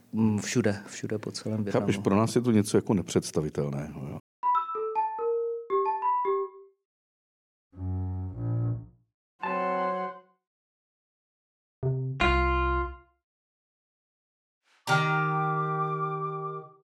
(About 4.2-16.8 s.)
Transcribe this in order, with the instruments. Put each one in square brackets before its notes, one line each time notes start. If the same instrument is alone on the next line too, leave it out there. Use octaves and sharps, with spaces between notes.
[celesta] B5
E6
A4
A5
A#4
G4
A5
B5
G4
[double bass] F#2
A#1
[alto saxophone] F#3 [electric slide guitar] C4 B4 A5 [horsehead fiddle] C5 F#5
[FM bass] C3
[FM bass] C2 [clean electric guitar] F4
[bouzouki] D#3 G4 A#5 [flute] D6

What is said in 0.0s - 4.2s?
všude, všude po celém Větnamu. Chápeš, pro nás je to něco jako nepředstavitelného. Jo?